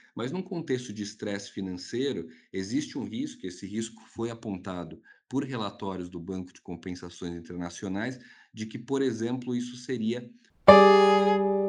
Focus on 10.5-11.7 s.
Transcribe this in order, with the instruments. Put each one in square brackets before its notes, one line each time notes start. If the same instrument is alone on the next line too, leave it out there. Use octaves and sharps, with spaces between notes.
[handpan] G3 [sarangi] G#4 [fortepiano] D5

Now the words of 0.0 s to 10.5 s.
Mas num contexto de estresse financeiro, existe um risco, esse risco foi apontado por relatórios do Banco de Compensações Internacionais, de que, por exemplo, isso seria,